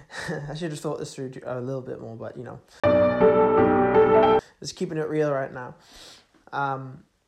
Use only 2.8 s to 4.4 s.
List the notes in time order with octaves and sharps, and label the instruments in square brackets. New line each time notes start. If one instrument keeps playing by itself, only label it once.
[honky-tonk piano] B1 D5
G3 A4
B1 G4
G3 A4
E5
G5